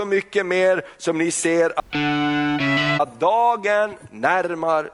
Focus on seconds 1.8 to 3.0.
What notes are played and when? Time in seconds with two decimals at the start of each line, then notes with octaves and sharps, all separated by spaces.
1.94 D3 F#5
2.60 C#3 E5
2.77 D3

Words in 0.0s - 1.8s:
mycket mer som ni ser